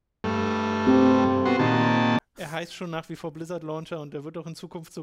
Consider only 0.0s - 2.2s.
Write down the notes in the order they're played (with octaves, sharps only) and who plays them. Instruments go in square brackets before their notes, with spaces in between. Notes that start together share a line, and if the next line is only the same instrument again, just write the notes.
[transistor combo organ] G2 A3
[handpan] C4 G4
[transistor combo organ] B3 F#4 C6
A#2 D#3 A5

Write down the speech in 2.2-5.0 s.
Er heißt schon nach wie vor Blizzard Launcher und er wird auch in Zukunft so